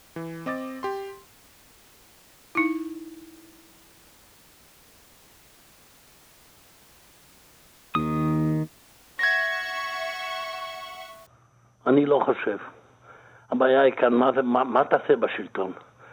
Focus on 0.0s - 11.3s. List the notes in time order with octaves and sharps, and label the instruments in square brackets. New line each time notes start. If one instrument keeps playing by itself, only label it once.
[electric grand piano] E3
C4 D#5 D6 A6
G4 C6
[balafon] D#4 E4
[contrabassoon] D#2 [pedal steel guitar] D#3 D#6
[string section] E5 F#5 C#6 [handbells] G#6 A#6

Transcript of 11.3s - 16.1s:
אני לא חושב. הבעיה היא כאן, מה, מה, מה תעשה בשלטון?